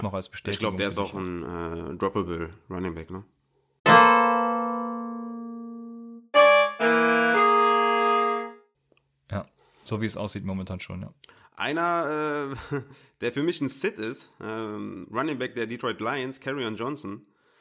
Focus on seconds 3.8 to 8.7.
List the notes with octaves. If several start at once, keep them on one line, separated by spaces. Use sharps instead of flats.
A#3 A4 B4 C5
G#3 C#5 D5
E3 A#3
A#3 G#4